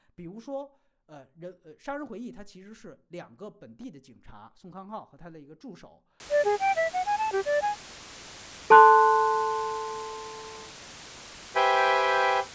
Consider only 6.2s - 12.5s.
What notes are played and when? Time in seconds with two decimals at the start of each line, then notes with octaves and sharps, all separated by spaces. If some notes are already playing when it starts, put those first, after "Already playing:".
6.31 D5
6.45 G#4
6.60 G5
6.76 E5
6.93 F#5
7.06 G#5
7.18 A5
7.32 G4
7.46 D5
7.62 G#5
8.70 A4 A5 C6 F#6
11.55 G4 B4 C5 E5 G5 G#5